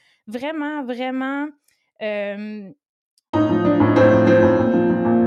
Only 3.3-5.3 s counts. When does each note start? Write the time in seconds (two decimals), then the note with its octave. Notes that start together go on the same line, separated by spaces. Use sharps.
3.33 A2 D#4
3.49 F3
3.65 F3 D4
3.80 A2
3.96 A2 C4
4.11 F3
4.27 F3 C4
4.43 A2
4.58 A#2
4.73 F3
4.90 F3
5.05 A#2